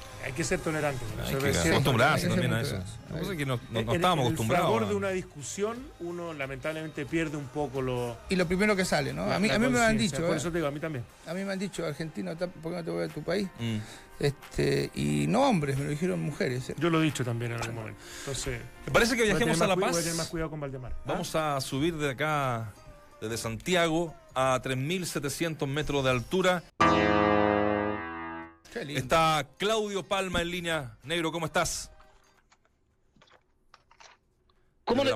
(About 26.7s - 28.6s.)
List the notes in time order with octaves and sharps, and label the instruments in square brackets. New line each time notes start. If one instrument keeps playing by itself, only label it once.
[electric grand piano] E2 E4 D6 [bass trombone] G#2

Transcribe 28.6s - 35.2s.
Qué lindo. Está Claudio Palma en línea. Negro, ¿cómo estás? ¿Cómo va?